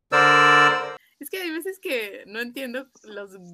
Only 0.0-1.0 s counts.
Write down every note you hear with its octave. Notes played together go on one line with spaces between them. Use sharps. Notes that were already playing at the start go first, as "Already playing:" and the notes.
D3 A#4 C5 D5 E6